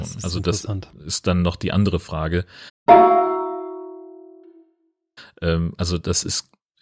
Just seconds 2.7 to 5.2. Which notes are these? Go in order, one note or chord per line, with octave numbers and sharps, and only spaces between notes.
E4 F#4 F5 A#5